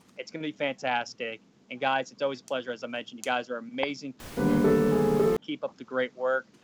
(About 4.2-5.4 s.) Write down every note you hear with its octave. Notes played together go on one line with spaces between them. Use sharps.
E1 D#2 D3 G3 A#3 B4
A4
G#4
F3 A4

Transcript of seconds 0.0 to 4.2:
It's going to be fantastic. And guys, it's always a pleasure. As I mentioned, you guys are amazing.